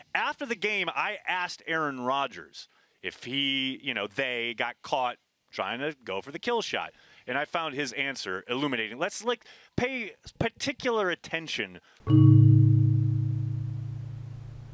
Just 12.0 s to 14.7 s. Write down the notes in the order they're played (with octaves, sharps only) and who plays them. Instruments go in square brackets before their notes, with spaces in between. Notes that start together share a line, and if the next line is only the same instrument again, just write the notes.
[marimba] A2 C#3 D#4